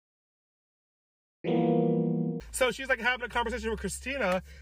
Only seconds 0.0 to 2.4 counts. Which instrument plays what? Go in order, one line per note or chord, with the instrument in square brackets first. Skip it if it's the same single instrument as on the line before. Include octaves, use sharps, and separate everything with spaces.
[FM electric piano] E3 F3 G3 A#3 B3